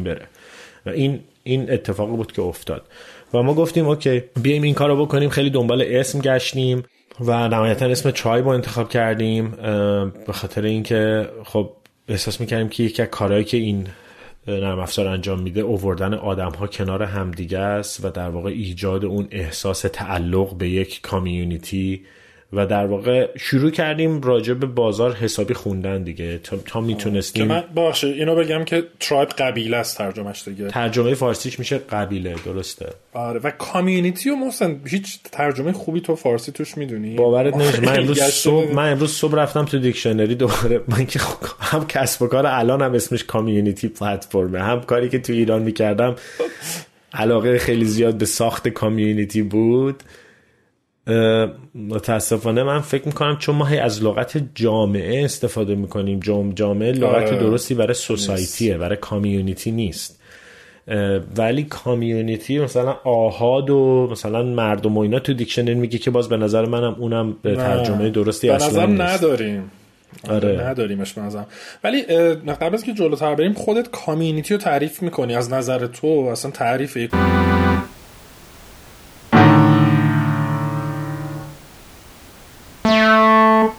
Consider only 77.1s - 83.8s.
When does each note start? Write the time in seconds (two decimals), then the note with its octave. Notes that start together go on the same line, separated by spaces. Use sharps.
77.13 F2 G3 B3
79.33 A2 D3 D#3
82.85 A3